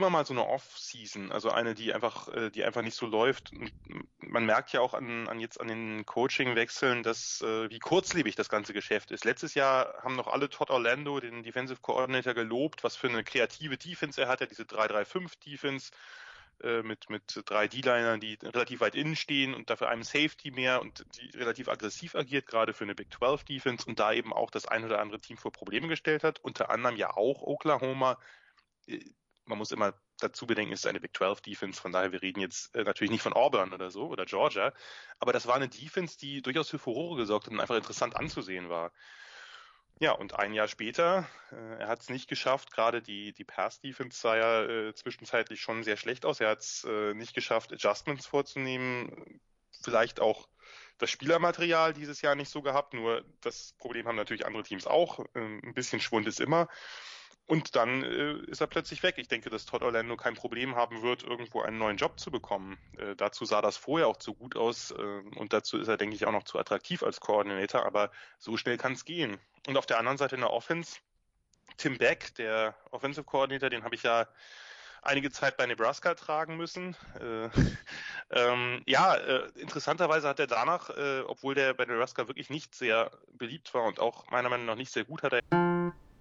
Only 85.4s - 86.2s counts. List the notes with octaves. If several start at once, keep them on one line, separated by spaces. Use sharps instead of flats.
F3